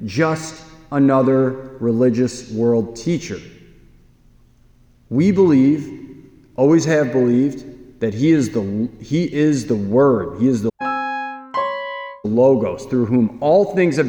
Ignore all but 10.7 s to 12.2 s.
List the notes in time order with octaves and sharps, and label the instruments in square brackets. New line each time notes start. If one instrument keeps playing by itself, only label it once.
[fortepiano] C4 E6 [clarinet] G#5
[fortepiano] C#5 C6 [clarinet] B5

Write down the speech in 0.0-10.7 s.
just another religious world teacher. We believe, always have believed, that he is the, he is the Word, he is the